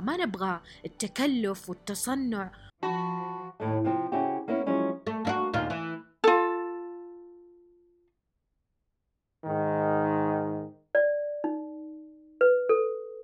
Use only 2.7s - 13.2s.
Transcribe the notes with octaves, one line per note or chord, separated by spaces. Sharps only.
F3 F#4 A5 B5
D#2 A2 A3
C3 F3 C4
C#3 C4 C#4 E4 F#4 G4
A#3 B3 C#4 E4 A#4
F3 F#3 G#3 C#4 E4
A3
A#3 E4 F#4
D#2 A#2 F4
E3
F4 A4
G#2 D#3
D5
D#4
B4
A4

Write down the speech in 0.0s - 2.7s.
ما نبغى التكلف والتصنع